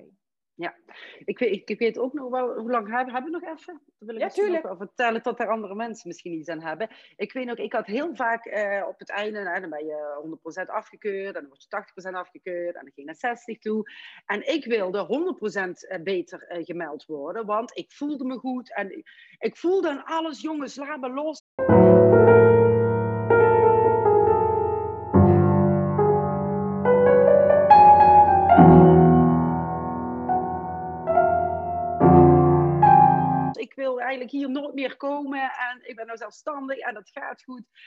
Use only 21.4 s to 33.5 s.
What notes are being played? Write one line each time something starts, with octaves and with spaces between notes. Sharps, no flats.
C5
A2 F#3 B4
A#4
A4
A#4
A#4
A4
A4
A#4
G#4
A4
G2 D3 F3
G#4
B4
C#5
D5
D5
G#5
G#5
G5
F5
E2 B2 F#3 F#5
F#5
E5
F5
F2 D3 F3
G#5
G5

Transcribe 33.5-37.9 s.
Ik wil eigenlijk hier nooit meer komen. En ik ben nou zelfstandig en dat gaat goed.